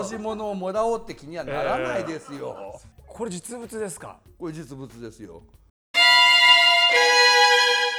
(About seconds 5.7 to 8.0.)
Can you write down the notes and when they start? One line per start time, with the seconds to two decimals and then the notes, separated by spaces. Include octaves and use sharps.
5.95 F5 B5
6.92 B4 G#5